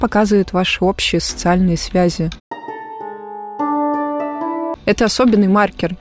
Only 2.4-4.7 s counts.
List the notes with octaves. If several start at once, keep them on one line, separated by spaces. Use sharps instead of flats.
A#5
A4
G#3
D4
D5
E5
E4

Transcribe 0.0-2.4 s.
показывает ваши общие социальные связи.